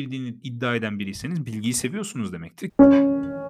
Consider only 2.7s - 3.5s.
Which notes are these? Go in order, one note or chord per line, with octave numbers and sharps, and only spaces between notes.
C#4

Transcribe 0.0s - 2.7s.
bildiğini iddia eden biriyseniz bilgiyi seviyorsunuz demektir